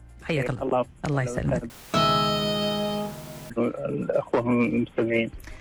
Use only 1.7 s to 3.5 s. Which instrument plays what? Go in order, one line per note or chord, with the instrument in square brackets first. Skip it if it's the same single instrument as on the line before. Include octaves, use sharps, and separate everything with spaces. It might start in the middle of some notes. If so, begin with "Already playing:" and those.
[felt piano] C#2 B2 D#3 [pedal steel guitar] G#3 [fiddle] D#5 [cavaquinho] E5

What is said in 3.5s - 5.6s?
الأخوة المستمعين.